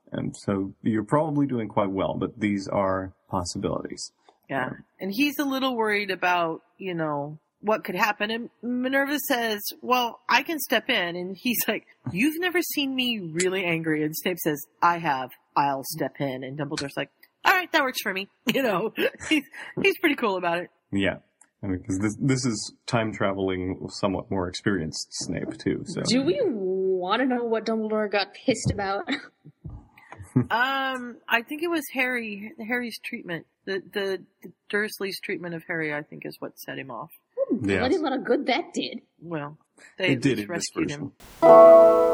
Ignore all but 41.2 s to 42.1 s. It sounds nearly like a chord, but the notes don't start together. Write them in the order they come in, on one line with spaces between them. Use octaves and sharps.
E4 B3 A3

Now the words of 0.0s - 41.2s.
And so you're probably doing quite well, but these are possibilities. Yeah. And he's a little worried about, you know, what could happen. And Minerva says, well, I can step in. And he's like, you've never seen me really angry. And Snape says, I have. I'll step in. And Dumbledore's like, all right, that works for me. You know, he's, he's pretty cool about it. Yeah. I mean, because this, this is time traveling somewhat more experienced Snape too, so. Do we want to know what Dumbledore got pissed about? Um, I think it was Harry, Harry's treatment. The, the, the Dursley's treatment of Harry, I think, is what set him off. Yes. Bloody lot of good that did. Well, they It did least in this rescued him.